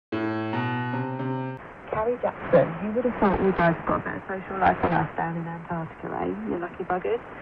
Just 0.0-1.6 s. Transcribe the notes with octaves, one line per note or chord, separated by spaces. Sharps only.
A2
B2
C3
C3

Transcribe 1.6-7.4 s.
Carrie Jackson, who would have thought we both got a better social life than us down in Antarctica, eh? You lucky buggers.